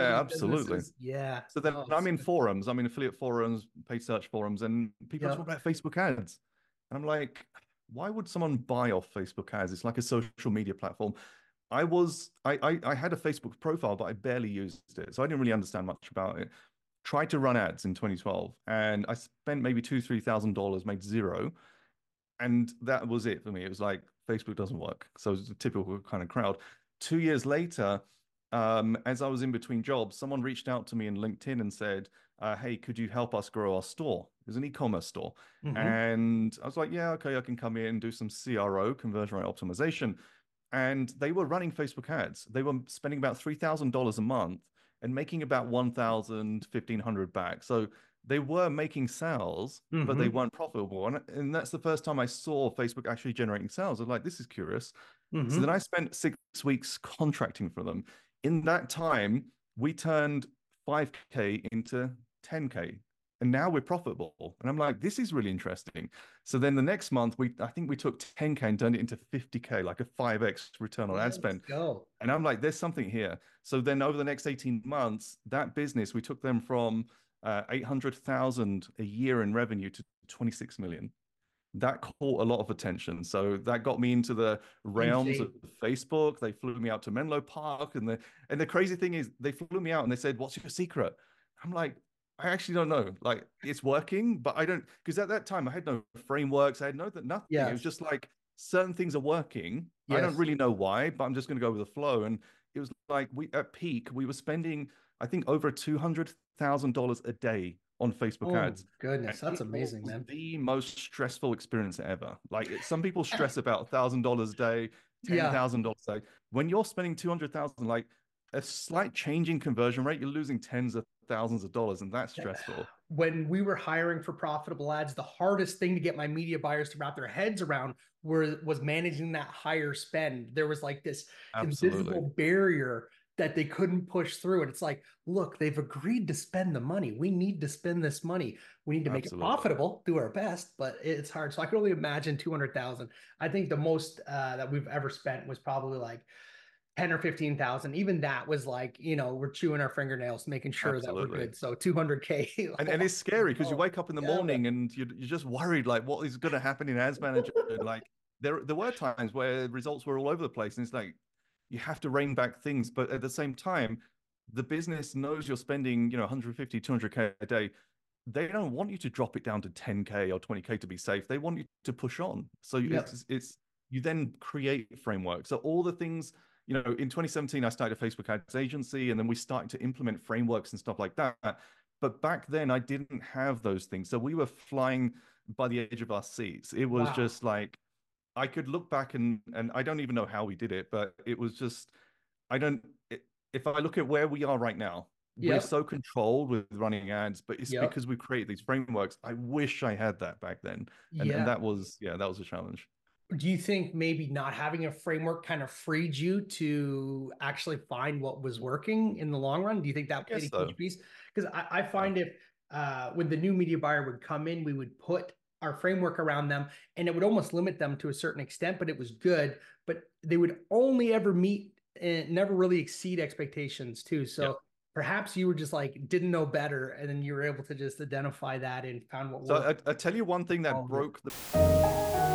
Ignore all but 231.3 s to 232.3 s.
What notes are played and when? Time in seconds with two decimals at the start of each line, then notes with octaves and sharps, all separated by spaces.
231.53 F1 F2 D#3 D#4 D#5
231.83 G#4 G#5
232.14 D#3 F#4 F#5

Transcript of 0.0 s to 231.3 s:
Yeah, absolutely. Businesses. Yeah. So then oh, I'm in forums. I'm in affiliate forums, paid search forums, and people yeah. talk about Facebook ads. And I'm like, why would someone buy off Facebook ads? It's like a social media platform. I was I, I I had a Facebook profile, but I barely used it, so I didn't really understand much about it. Tried to run ads in 2012, and I spent maybe two three thousand dollars, made zero, and that was it for me. It was like Facebook doesn't work, so it's a typical kind of crowd. Two years later, um, as I was in between jobs, someone reached out to me in LinkedIn and said, uh, "Hey, could you help us grow our store?" It was an e-commerce store, Mm-hmm. and I was like, "Yeah, okay, I can come in and do some CRO, conversion rate optimization." and they were running Facebook ads. They were spending about $3,000 a month and making about 1,000, 1,500 back. So they were making sales, but they Mm-hmm. weren't profitable. And, and that's the first time I saw Facebook actually generating sales. I'm like, this is curious. So then Mm-hmm. I spent six weeks contracting for them. In that time, we turned 5K into 10K. And now we're profitable. And I'm like, this is really interesting. So then the next month, we I think we took 10K and turned it into 50K, like a 5x return on ad spend. go. And I'm like, there's something here. So then over the next 18 months, that business, we took them from uh, 800,000 a year in revenue to 26 million. That caught a lot of attention. So that got me into the realms of Facebook. They flew me out to Menlo Park. And the and the crazy thing is they flew me out and they said, What's your secret? I'm like, I actually don't know. Like it's working, but I don't because at that time I had no frameworks, I had no that nothing. Yeah. It was just like certain things are working. I don't really know why, but I'm just going to go with the flow. And it was like we at peak, we were spending, I think, over two hundred thousand dollars a day on Facebook Oh ads. goodness, And that's amazing, man. the most stressful experience ever. Like it, some people stress about thousand dollars a day, ten thousand yeah. dollars a day. When you're spending two hundred thousand, like a slight change in conversion rate, you're losing tens of thousands of dollars, and that's stressful. When we were hiring for profitable ads, the hardest thing to get my media buyers to wrap their heads around were was managing that higher spend. There was like this Absolutely. invisible barrier that they couldn't push through. And it's like, look, they've agreed to spend the money. We need to spend this money. We need to make it profitable, do our best, but it's hard. So I can only imagine 200,000. I think the most uh, that we've ever spent was probably like 10 or 15,000. Even that was like, you know, we're chewing our fingernails, making sure that we're good. So 200K. And, and it's scary because you Oh, wake up in the yeah. morning and you're, you're just worried, like, what is going to happen in Ads Manager? And like, there, there were times where results were all over the place. And it's like, you have to rein back things. But at the same time, the business knows you're spending, you know, 150, 200K a day. They don't want you to drop it down to 10K or 20K to be safe. They want you to push on. So Yep. it's, it's, you then create framework. So all the things, you know, in 2017, I started a Facebook ads agency and then we started to implement frameworks and stuff like that. But back then, I didn't have those things. So we were flying by the edge of our seats. It was Wow. just like, I could look back and and I don't even know how we did it, but it was just, I don't, it, if I look at where we are right now, we're so controlled with running ads, but it's Yep. because we create these frameworks. I wish I had that back then. And, Yeah. and that was, yeah, that was a challenge. Do you think maybe not having a framework kind of freed you to actually find what was working in the long run? Do you think that played a huge so. piece? Because I, I find if uh, when the new media buyer would come in, we would put our framework around them and it would almost limit them to a certain extent, but it was good. But they would only ever meet and never really exceed expectations too. So Yeah. perhaps you were just like didn't know better, and then you were able to just identify that and found what So I tell you one thing that Oh, broke the